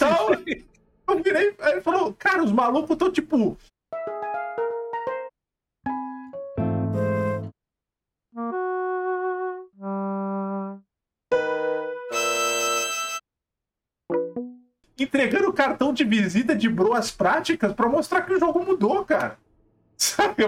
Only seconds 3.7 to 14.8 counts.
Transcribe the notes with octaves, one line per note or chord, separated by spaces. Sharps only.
E5
G#4
G#5
F5
A#4
A#4
A#5
C5
C4 G#5 B5
C#5
G#1 F2 G#2 E3 A3 C4 F4
G#3 C5
A#3
F#4
G3
D#3 B4
A#2 E5 E6 G6
F3 D4 B4
B3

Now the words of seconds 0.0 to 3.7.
tal. Eu virei, aí ele falou, cara, os malucos estão, tipo,